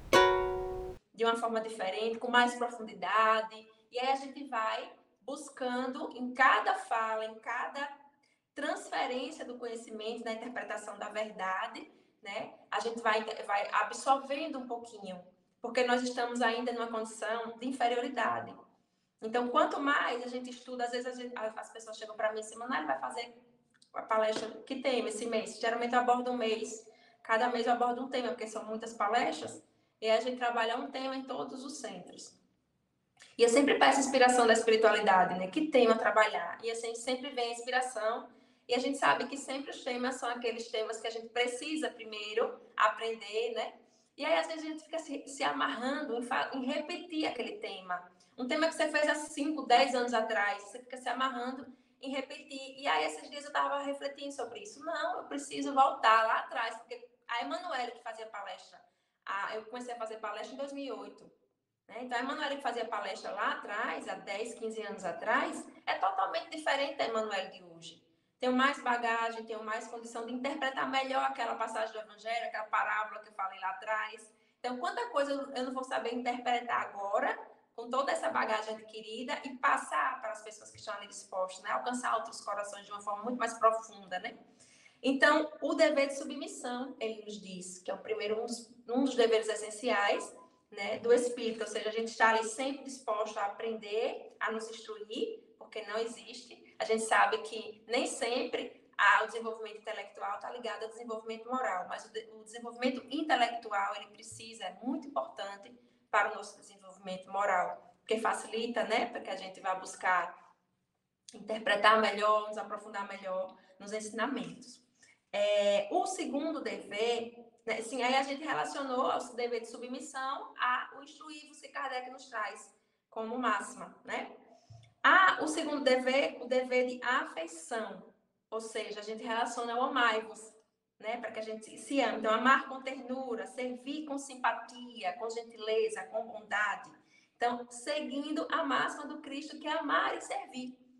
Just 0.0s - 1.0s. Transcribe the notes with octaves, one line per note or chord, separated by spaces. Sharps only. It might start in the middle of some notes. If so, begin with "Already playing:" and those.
F#4 A#4 B4 C#5